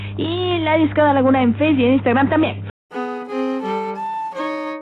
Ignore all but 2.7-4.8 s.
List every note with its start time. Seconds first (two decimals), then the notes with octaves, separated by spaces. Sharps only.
2.92 B3 G#4
3.28 C4 G#4
3.61 G3 A4
3.96 A5
4.35 D#4 C#5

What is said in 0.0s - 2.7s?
y la Discada Laguna en Facebook y en Instagram también.